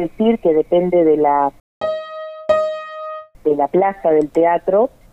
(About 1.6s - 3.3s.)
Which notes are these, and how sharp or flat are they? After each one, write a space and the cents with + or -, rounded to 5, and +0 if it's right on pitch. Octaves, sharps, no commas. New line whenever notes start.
D#5 +15
D#5 +0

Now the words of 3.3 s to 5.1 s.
de la plaza del teatro,